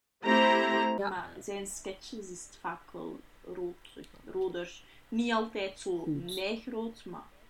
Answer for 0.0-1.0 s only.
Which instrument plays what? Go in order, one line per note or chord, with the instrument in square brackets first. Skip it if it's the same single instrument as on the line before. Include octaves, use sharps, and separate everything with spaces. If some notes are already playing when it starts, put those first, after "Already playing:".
[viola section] A3 C4 E4 G4 C5 A#5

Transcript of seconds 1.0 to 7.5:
Ja. Maar zijn sketches is het vaak wel rood, roder. Niet altijd zo Goed. nijgrood, maar